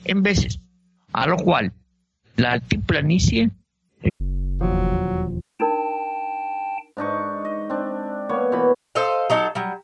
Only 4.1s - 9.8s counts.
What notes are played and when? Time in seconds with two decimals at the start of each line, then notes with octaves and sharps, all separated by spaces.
4.20 F#1
4.61 E1 D#2 F3 F#3
5.60 D4 D#4 A#4 G5 A5
6.97 G#2 D4 D#4 C#6
7.45 D#5
7.70 C4 D4
8.29 A#3 B3 C#5
8.52 B2 E3 F#5 B5
8.95 A4 C5 D#5 F5
9.30 F#3 D#4 A4
9.55 F#3 G3